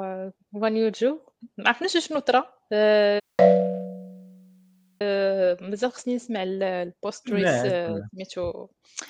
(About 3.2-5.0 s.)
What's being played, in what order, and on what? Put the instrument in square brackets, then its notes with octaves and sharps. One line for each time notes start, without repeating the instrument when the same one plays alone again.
[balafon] F#3 B4 C#5 D5 E5 F5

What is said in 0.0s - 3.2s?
غوانيو جو ما عرفناش شنو طرا. أه